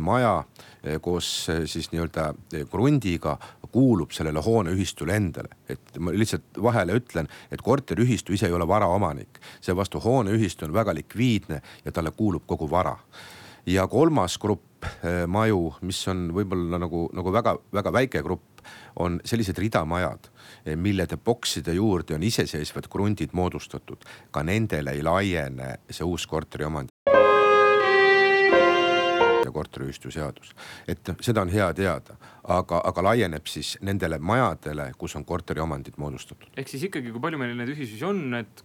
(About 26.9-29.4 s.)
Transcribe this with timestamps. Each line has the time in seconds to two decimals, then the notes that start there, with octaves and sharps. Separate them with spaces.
27.07 C#5
27.14 G#4 C5
27.84 G4
28.52 F4 C5
29.21 A#4